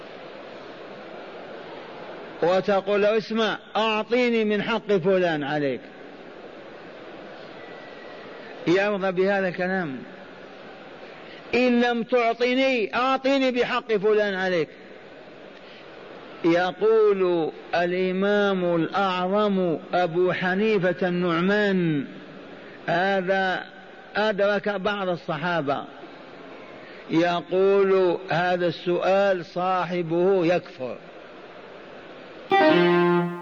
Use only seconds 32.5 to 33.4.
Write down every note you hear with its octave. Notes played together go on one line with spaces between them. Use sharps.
G4
D#4
F3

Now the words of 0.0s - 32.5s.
وتقول له اسمع أعطيني من حق فلان عليك. يرضى بهذا الكلام. إن لم تعطني أعطيني بحق فلان عليك. يقول الإمام الأعظم أبو حنيفة النعمان هذا أدرك بعض الصحابة. يقول هذا السؤال صاحبه يكفر.